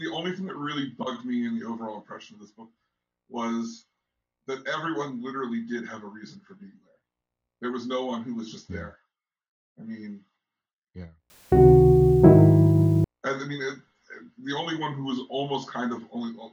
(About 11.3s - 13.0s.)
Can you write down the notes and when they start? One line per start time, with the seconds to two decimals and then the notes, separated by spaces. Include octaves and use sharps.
11.52 C#2 C3 D#3 F#4
12.23 G#2 D#3 F#3 E4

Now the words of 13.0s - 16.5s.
I mean, it, the only one who was almost kind of only